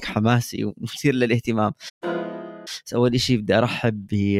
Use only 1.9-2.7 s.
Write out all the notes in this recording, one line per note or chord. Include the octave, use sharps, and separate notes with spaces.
F3 G#3 B3 E4 F4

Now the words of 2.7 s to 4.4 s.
بس أول إشي بدي أرحب